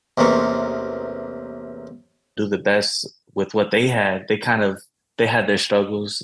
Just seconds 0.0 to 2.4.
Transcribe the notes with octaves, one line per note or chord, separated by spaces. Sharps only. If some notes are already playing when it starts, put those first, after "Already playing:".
A1 E2 C3 A#3 C#6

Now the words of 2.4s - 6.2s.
do the best with what they had, they kind of they had their struggles.